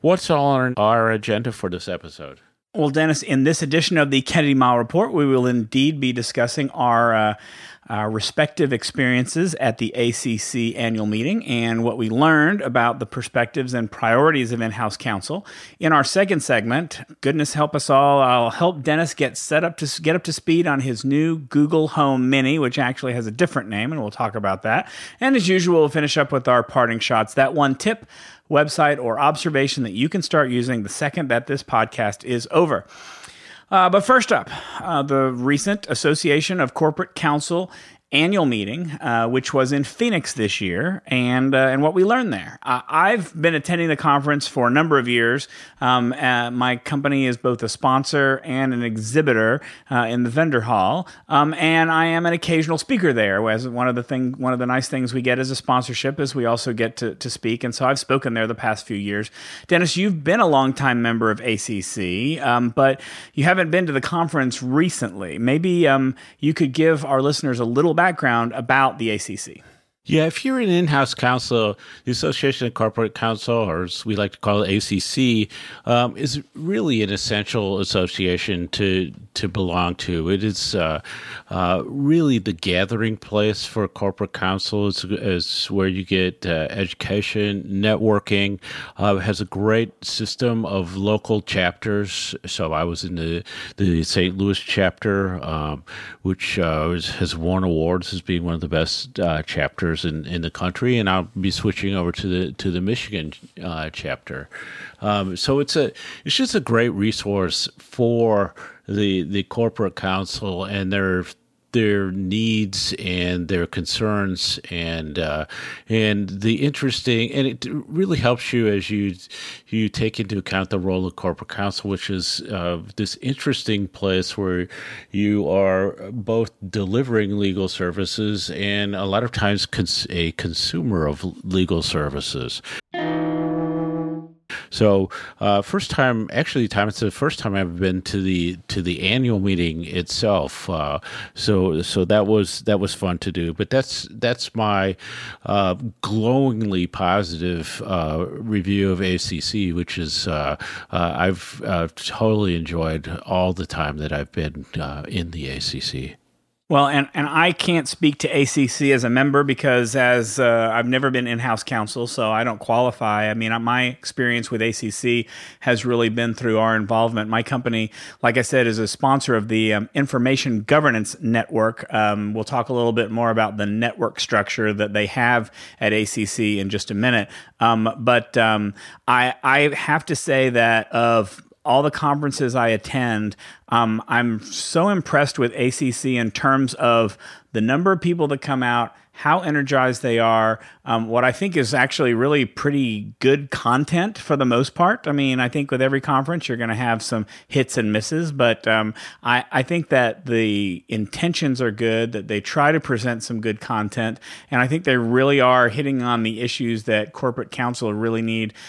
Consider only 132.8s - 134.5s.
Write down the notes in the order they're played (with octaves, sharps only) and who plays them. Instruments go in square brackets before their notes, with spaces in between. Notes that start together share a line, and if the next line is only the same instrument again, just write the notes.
[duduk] E3 [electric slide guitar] D#4 F4